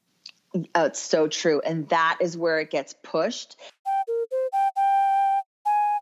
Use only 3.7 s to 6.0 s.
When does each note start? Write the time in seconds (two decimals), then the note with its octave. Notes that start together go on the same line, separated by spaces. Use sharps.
3.86 G5
4.08 A#4
4.31 C5
4.53 G5
4.76 G5
5.66 G#5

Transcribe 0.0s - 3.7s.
Oh, it's so true. And that is where it gets pushed.